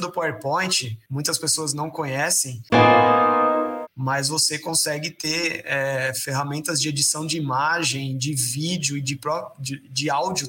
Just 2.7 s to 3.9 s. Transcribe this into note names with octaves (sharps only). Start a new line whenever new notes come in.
A#3 B3 D#4 F4 C5 G#5